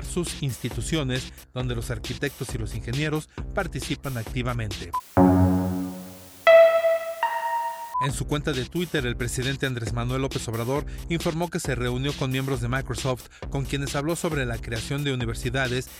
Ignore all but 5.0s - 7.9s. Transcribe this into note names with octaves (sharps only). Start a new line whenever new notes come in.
F#2
E5
A#5